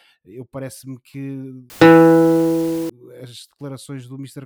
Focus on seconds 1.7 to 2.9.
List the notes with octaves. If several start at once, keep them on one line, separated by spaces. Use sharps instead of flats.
E3